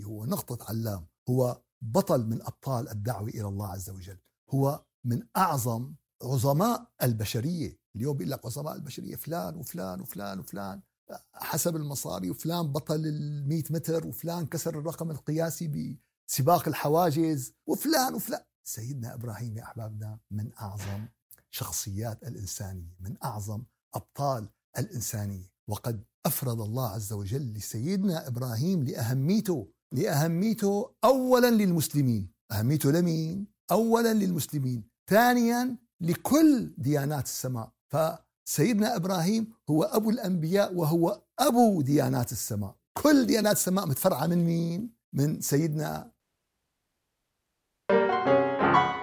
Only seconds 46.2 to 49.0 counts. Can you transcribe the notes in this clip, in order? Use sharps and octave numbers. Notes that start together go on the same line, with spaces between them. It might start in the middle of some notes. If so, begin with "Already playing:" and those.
G3 A#3
F#4 C6
C3 C#4 G#4
C#2 F3 G#3 C4
F#5 B5 C#6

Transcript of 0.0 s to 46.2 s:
هو نقطة علام هو بطل من أبطال الدعوة إلى الله عز وجل. هو من أعظم عظماء البشرية. اليوم بيقول لك عظماء البشرية فلان وفلان وفلان وفلان حسب المصاري وفلان بطل ال 100 متر وفلان كسر الرقم القياسي بسباق الحواجز وفلان وفلان. سيدنا إبراهيم يا أحبابنا من أعظم شخصيات الإنسانية من أعظم ابطال الإنسانية. وقد أفرض الله عز وجل لسيدنا إبراهيم لأهميته لأهميته اولا للمسلمين. أهميته لمين؟ اولا للمسلمين. ثانيا لكل ديانات السماء. فسيدنا إبراهيم هو أبو الأنبياء وهو أبو ديانات السماء. كل ديانات السماء متفرعة من مين؟ من سيدنا